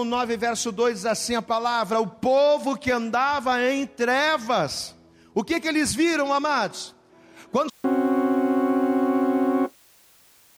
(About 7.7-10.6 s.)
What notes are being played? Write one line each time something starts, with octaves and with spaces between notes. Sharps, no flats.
C4 C#4 F#4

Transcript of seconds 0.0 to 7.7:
9, verso 2 diz assim a palavra: O povo que andava em trevas, o que que eles viram, amados? Quando